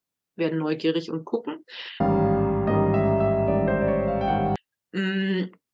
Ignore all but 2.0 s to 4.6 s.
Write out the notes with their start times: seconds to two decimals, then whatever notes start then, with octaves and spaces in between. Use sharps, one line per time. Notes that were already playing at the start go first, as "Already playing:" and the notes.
Already playing: A1 G#2 D#3 G3 F5
2.67 A1 G#2 D#3 G3 D#5
2.94 E5
3.20 E5
3.47 A1 G#2 D#3 G3 D5
3.68 C5
3.81 D5
3.88 C#5
4.08 F5
4.21 G5
4.28 G#2 D#3 G3 F#5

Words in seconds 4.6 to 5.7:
Mm,